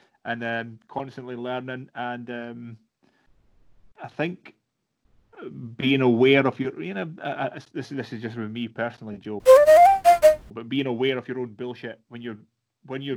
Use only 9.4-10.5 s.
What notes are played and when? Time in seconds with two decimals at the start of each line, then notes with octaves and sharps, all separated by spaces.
9.47 C5
9.57 D5
9.66 D#5
9.77 F5
9.86 G5
10.05 F5
10.23 D#5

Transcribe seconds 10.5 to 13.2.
but being aware of your own bullshit when you're when you're Mhm.